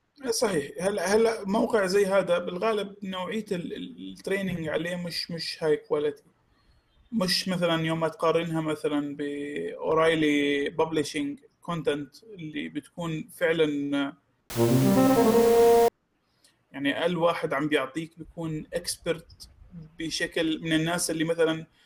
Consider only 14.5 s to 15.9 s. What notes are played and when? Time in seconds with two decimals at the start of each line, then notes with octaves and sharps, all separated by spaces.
14.58 A#2
14.70 C3
14.84 G3
14.96 C4
15.09 C4
15.16 A#3
15.25 A3
15.32 A#3